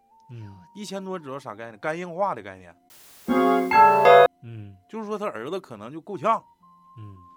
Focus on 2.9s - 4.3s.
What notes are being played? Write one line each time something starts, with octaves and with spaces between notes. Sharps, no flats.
F#3 C4 G#4 F5 C#6
C#3 G3 A3 A5 E6 G#6 C7
B4 C#5 F5 D#6